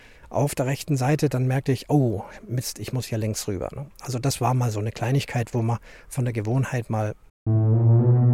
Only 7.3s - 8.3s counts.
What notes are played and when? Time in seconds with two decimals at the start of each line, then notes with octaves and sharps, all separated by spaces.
7.47 A2
7.72 A#2
7.99 B2